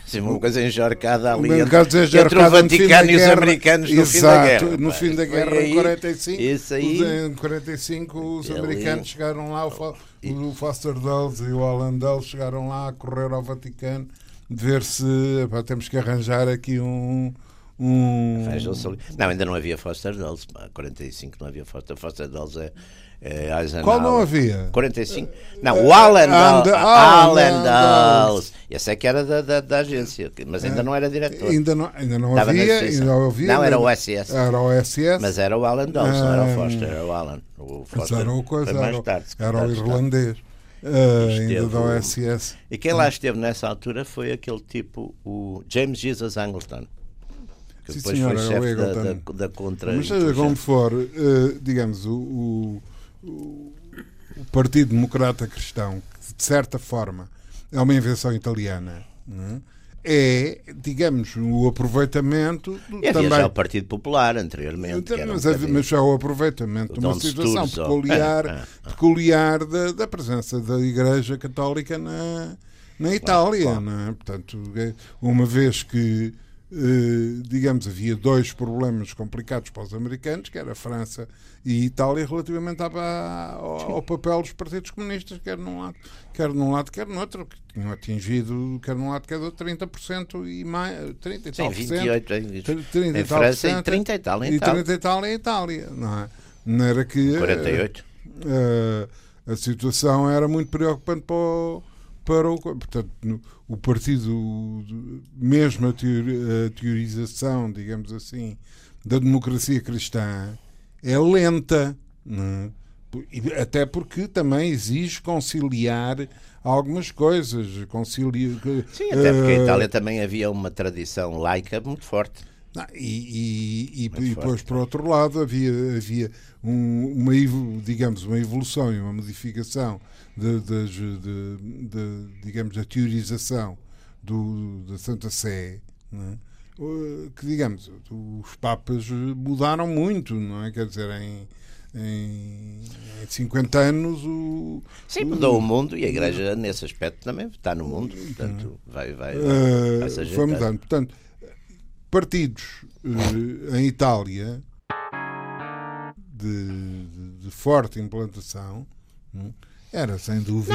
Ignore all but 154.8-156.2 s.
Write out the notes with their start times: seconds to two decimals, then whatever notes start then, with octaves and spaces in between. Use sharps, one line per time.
154.90 G#4 A4 C5 D5 D#5 F#5
155.12 C#3 F#3 C#4 D#4 E4 G#4
155.60 D3 A#3 D#4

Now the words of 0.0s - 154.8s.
Sim, uma coisa enjarcada ali Um entre, bocado entre o Vaticano e os americanos no fim da guerra. No fim da guerra, aí- em 45, Isso aí. os, em 45 os americanos chegaram lá, o, o Foster Dulles e o Alan Dulles chegaram lá a correr ao Vaticano de ver se pá, temos que arranjar aqui um. um. Não, ainda não havia Foster Dulles. pá. 45 não havia Foster. Foster Dulles é, é Eisenhower. Qual não havia? 45? Não, o Alan Dulles. Alan Dulles. Esse é que era da, da, da agência, mas ainda não era diretor. Ainda não, ainda não Estava havia, ainda não havia. Não, era o SS. Era o SS. Mas era o Alan Dulles, não era o Ah, Foster, era o Alan. O Mas Foster era o coisa, era, tarde. era o secretário ah, ainda da OSS. E quem lá esteve nessa altura foi aquele tipo, o James Jesus Angleton. Que Sim, depois senhora, foi chefe da, da, da contra. Mas seja como for, eh, digamos, o, o, o- o Partido Democrata Cristão, que de certa forma é uma invenção italiana, não é? É, digamos, o aproveitamento do- havia também. já o Partido Popular anteriormente. um mas, havia- mas já o aproveitamento de O uma Dom situação Sturzo. peculiar, É, é, peculiar da, da presença da Igreja Católica na, na Itália. claro. Não é? Portanto, é, uma vez que, digamos, havia dois problemas complicados para os americanos, que era a França e a Itália, relativamente ao, ao papel dos partidos comunistas, quer num lado, quer num lado, quer no outro, que tinham atingido, quer num lado, quer do outro, 30% e mais, 30 e Sim, tal por cento. 28 em, 30 e em tal França e por cento, 30 e tal em e Itália. 30 e tal em Itália, não é? Não era que eh, 48. eh, a situação era muito preocupante para o, para o portanto, no- o partido, mesmo a, teori- a teorização, digamos assim, da democracia cristã é lenta, é? E até porque também exige conciliar algumas coisas, conciliar Sim, até porque eh, em Itália também havia uma tradição laica muito forte. Não, e, e, e- Muito e depois, por outro lado, havia, havia um- uma, digamos, uma evolução e uma modificação de, das- de- de, digamos, da teorização do, da Santa Sé, é? Que, digamos, os Papas mudaram muito, não é? Quer dizer, em, em, em 50 anos o, Sim, mudou o mundo e a Igreja, nesse aspecto, também está no mundo. Portanto, vai, vai, vai, Uh, vai se foi ajeitar. mudando. Portanto, partidos uh, em Itália